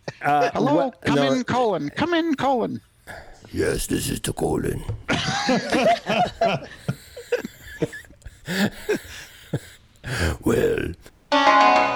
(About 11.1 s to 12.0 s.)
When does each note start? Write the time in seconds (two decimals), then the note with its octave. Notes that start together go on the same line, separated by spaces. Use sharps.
11.32 C#4 D4
11.47 G#3
11.61 B3
11.76 B2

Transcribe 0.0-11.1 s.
Uh, Hello, what- come no, in, Colin. Come in, Colin. Yes, this is the Colin. well,